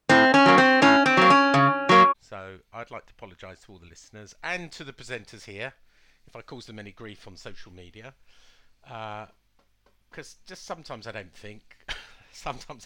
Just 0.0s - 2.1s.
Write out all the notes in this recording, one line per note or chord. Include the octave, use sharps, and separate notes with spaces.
A2 C4
C#4
F#3 A#3
C4
A2 C#4
C4
F#3 A#3
C#4
C#3
F#3 A#3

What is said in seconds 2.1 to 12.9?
So I'd like to apologise to all the listeners and to the presenters here if I caused them any grief on social media, because just sometimes I don't think. sometimes